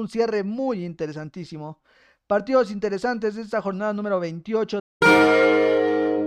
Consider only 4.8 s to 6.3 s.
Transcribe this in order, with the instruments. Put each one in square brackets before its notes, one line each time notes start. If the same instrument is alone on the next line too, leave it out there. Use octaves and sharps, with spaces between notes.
[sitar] G#2 A#4